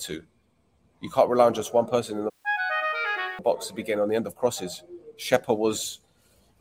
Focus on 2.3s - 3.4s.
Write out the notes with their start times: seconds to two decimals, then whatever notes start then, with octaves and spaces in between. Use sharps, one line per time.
2.46 G#5
2.58 F#5
2.70 D#5
2.82 D#5
2.94 A#4
3.05 G#4
3.17 F#4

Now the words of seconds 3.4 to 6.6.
box to begin on the end of crosses. Shepper was